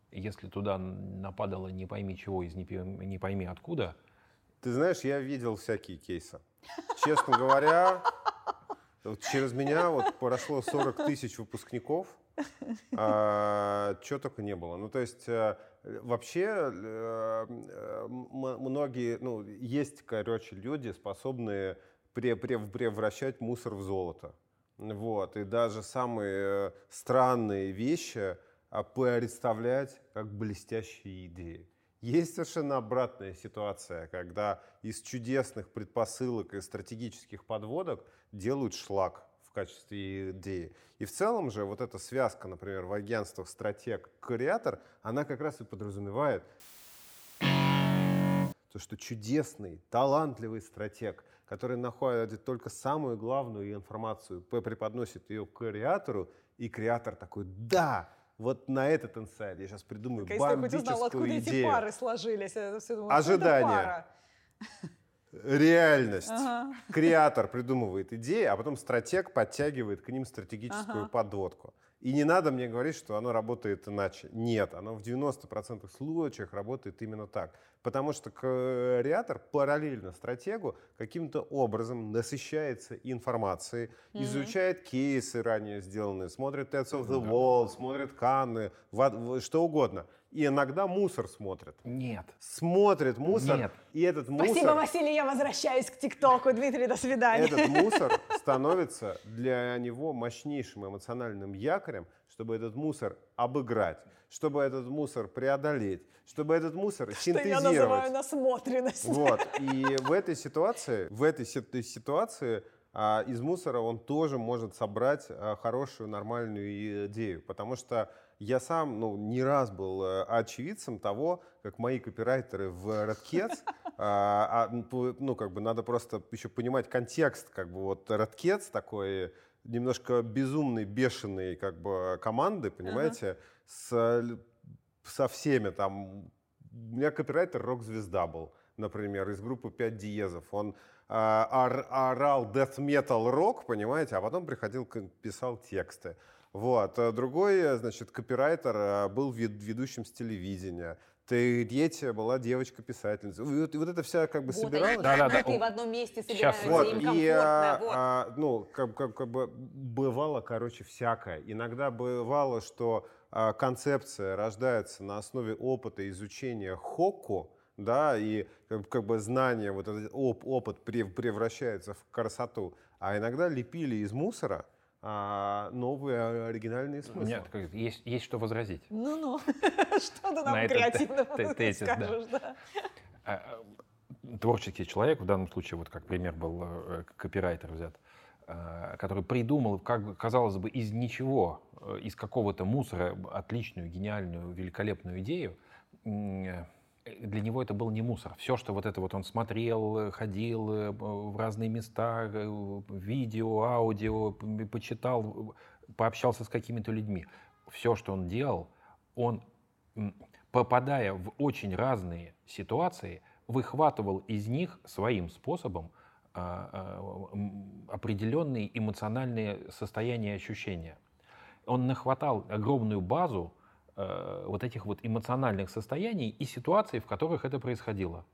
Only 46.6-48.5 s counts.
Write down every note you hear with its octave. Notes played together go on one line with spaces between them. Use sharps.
F#2 C#3